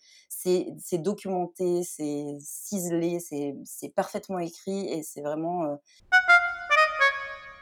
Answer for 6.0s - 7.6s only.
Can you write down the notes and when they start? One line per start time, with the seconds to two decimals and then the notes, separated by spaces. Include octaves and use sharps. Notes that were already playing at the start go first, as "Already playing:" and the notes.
6.13 F#5
6.29 F5
6.71 D5
6.77 D#5
7.01 C#5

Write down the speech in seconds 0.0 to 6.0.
c'est documenté, c'est ciselé, c'est parfaitement écrit et c'est vraiment...